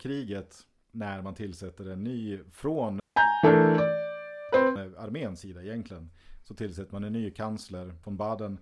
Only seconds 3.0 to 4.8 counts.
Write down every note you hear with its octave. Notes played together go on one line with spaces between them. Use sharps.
G#5 A#5 G6
E3 A3 D4 A4 A#4
D5
C4 B4